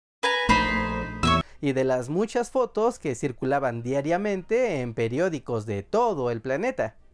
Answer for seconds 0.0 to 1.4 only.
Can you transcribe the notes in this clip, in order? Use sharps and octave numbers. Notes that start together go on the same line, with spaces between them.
B4 G#5 A#5
A#1 A3 D#4 C5 B5
E2 A#2 C#5 E5 E6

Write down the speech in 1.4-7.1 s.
y de las muchas fotos que circulaban diariamente en periódicos de todo el planeta.